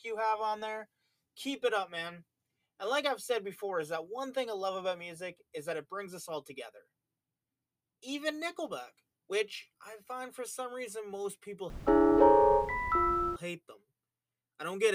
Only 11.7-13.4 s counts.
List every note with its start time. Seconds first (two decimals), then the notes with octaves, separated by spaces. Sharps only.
11.87 D4 E4 G#4 C#5 G#5 E6
12.18 G#4 A4 C5 C#5 G#5 A#5
12.69 B5 B6
12.92 F4 E6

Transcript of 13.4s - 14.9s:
hate them. I don't get